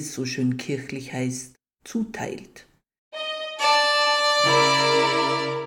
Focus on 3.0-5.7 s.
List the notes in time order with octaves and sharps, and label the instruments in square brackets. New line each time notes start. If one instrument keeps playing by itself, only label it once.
[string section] D#5
[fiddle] D5 [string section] A5
[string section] C#3 E4 A#4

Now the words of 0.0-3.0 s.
es so schön kirchlich heißt, zuteilt.